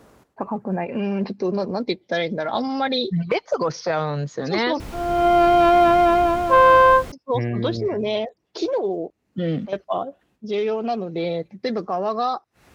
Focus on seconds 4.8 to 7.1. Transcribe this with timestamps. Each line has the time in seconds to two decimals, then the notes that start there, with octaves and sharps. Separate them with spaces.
4.97 F4
6.51 C5